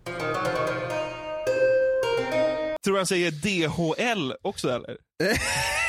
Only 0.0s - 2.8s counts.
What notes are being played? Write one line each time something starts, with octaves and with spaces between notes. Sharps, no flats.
F3
D#3
F#3
F3
D#3
F3
D#4
C5
A#4
C4
D#4